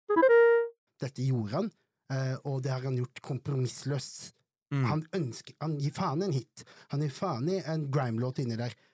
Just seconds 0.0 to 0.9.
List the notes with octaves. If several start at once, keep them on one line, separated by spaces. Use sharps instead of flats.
G#4
E4
C5
A#4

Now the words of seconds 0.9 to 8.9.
Dette gjorde han, eh, og det har han gjort kompromissløst. Han ønsker, han gir faen i en hit. Han gir faen i en grime-låt inni der.